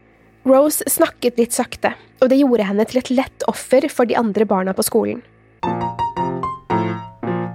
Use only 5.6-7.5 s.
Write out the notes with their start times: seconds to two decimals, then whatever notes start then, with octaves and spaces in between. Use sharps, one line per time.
5.63 A#2 F3 A5
5.81 A#5
5.99 A#5
6.16 C3 F3 A#5
6.43 C6
6.70 A2 F3 A#5
7.23 A#2 F3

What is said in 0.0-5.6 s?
Rose snakket litt sakte, og det gjorde henne til et lett offer for de andre barna på skolen.